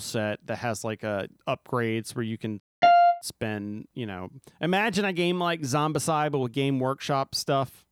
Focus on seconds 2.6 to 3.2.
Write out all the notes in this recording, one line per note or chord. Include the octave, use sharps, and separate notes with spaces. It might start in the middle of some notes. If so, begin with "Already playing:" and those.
F5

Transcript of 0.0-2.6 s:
set that has like a upgrades where you can